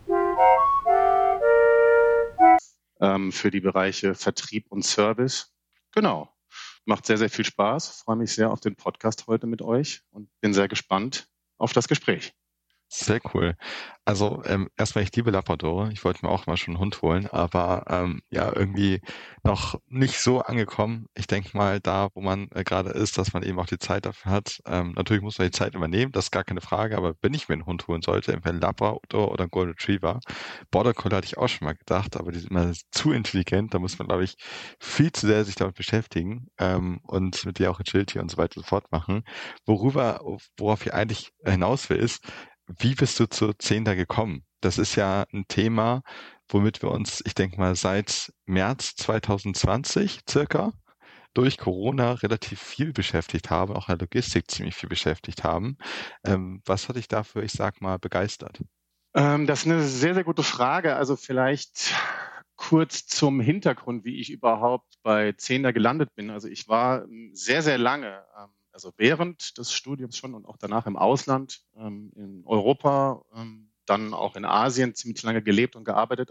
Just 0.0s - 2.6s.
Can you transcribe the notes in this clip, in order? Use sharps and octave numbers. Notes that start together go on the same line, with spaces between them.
F4 G4
C5 E5 F#5 A#5
C#6
G4 A4 F5 F#5
A#4 D5
E4 F#5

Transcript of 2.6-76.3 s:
ähm, für die Bereiche Vertrieb und Service. Genau. Macht sehr, sehr viel Spaß. Freue mich sehr auf den Podcast heute mit euch und bin sehr gespannt, auf das Gespräch. Sehr cool. Also ähm, erstmal, ich liebe Labrador. Ich wollte mir auch mal schon einen Hund holen, aber ähm, ja, irgendwie noch nicht so angekommen. Ich denke mal, da, wo man äh, gerade ist, dass man eben auch die Zeit dafür hat. Ähm, natürlich muss man die Zeit übernehmen, das ist gar keine Frage, aber wenn ich mir einen Hund holen sollte, entweder ein Labrador oder ein Golden Retriever. Border Collie hatte ich auch schon mal gedacht, aber die sind immer zu intelligent, da muss man, glaube ich, viel zu sehr sich damit beschäftigen ähm, und mit dir auch Agility und so weiter und so fort machen. Worüber, worauf ich eigentlich hinaus will, ist, wie bist du zu Zehnter gekommen? Das ist ja ein Thema, womit wir uns, ich denke mal, seit März 2020 circa durch Corona relativ viel beschäftigt haben, auch in der Logistik ziemlich viel beschäftigt haben. Ähm, was hat dich dafür, ich sag mal, begeistert? Ähm, das ist eine sehr, sehr gute Frage. Also vielleicht kurz zum Hintergrund, wie ich überhaupt bei Zehner gelandet bin. Also ich war sehr, sehr lange ähm, also während des Studiums schon und auch danach im Ausland, ähm, in Europa, ähm, dann auch in Asien ziemlich lange gelebt und gearbeitet,